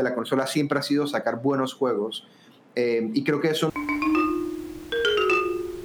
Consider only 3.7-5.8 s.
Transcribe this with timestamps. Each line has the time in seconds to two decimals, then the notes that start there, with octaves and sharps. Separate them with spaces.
3.76 D4
3.89 D4
4.02 D#4
4.15 F4
4.92 A#4
5.05 G#4
5.17 F#4
5.30 F4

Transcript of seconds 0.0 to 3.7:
la consola siempre ha sido sacar buenos juegos. Eh, y creo que eso